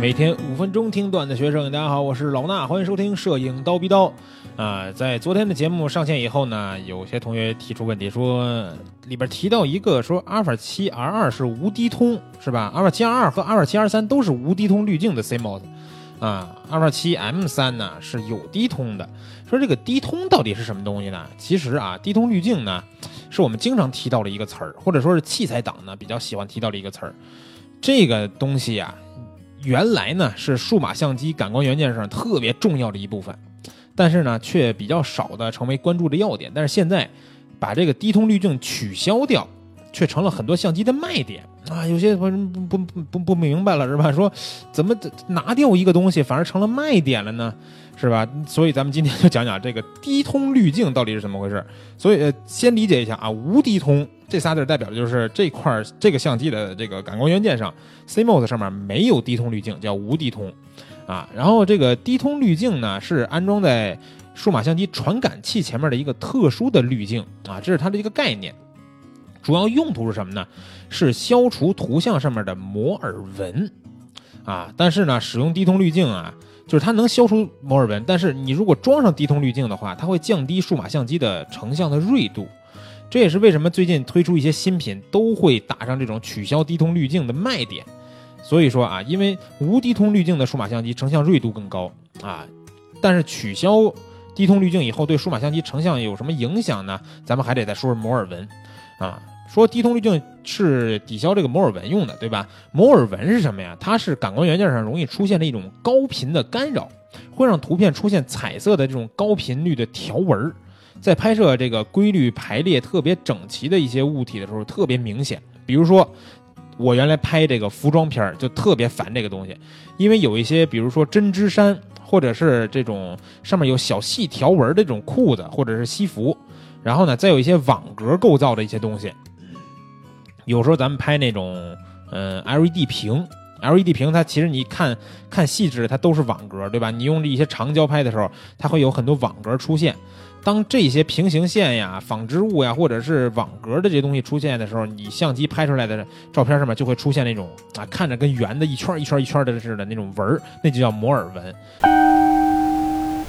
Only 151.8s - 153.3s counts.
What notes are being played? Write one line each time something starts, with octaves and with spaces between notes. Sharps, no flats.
D#4 F#5 G5